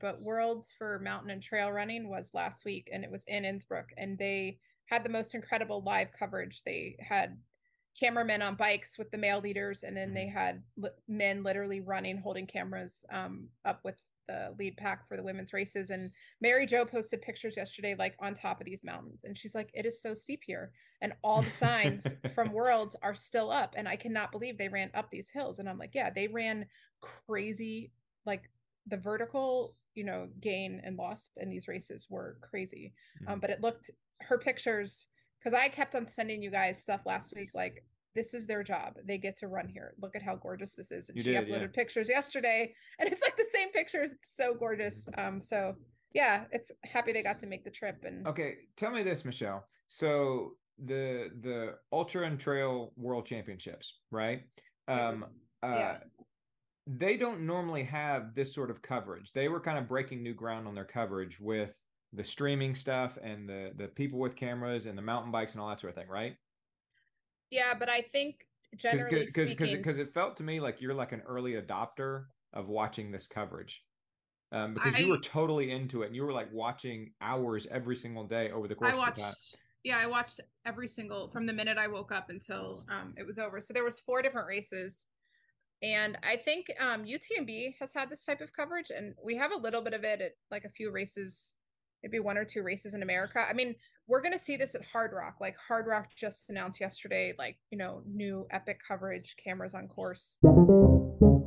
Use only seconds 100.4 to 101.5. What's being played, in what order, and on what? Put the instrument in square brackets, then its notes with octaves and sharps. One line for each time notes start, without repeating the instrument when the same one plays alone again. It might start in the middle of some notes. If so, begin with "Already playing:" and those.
[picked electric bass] C3 D#3
E2
F3
G3
E2 C3
D#2 G#3
C#3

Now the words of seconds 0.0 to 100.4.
But Worlds for Mountain and Trail Running was last week, and it was in Innsbruck, and they had the most incredible live coverage. They had cameramen on bikes with the male leaders, and then they mm-hmm. had li- men literally running, holding cameras um, up with the lead pack for the women's races. And Mary Jo posted pictures yesterday, like on top of these mountains. And she's like, it is so steep here. And all the signs from Worlds are still up. And I cannot believe they ran up these hills. And I'm like, yeah, they ran crazy. Like the vertical, you know, gain and loss in these races were crazy. Mm-hmm. Um, but it looked, her pictures, because I kept on sending you guys stuff last week, like this is their job. They get to run here. Look at how gorgeous this is. And you she did, uploaded yeah. pictures yesterday and it's like the same pictures. It's so gorgeous. Mm-hmm. Um, so yeah, it's happy they got to make the trip. And okay, tell me this, Michelle. So the the ultra and trail world championships, right? Um uh they don't normally have this sort of coverage. They were kind of breaking new ground on their coverage with the streaming stuff and the the people with cameras and the mountain bikes and all that sort of thing, right? Yeah, but I think generally because because because it felt to me like you're like an early adopter of watching this coverage. Um, because I, you were totally into it and you were like watching hours every single day over the course I watched, of that. Yeah, I watched every single from the minute I woke up until um, it was over. So there was four different races. And I think um, UTMB has had this type of coverage, and we have a little bit of it at like a few races maybe one or two races in America. I mean, we're going to see this at Hardrock. Like Hardrock just announced yesterday, like, you know, new epic coverage, cameras on course.